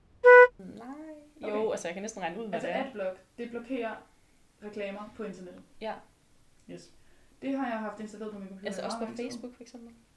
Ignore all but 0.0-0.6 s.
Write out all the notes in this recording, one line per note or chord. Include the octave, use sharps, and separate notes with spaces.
B4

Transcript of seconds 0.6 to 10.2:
Nej. Okay. Jo, altså jeg kan næsten regne ud, hvad Altså det er. adblock, det blokerer reklamer på internettet. Ja. Yes. Det har jeg haft installeret på min computer. Altså også på. Facebook, for eksempel.